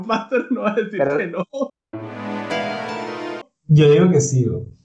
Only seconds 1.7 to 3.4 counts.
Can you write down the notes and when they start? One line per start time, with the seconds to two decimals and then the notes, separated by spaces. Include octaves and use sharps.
1.93 A2 G#3 B3 D4
2.50 B2 A3 E4 A#4 B4 F5
2.89 D#4 F4 A5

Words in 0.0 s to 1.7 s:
un máster, no vas a decir Pero- que no.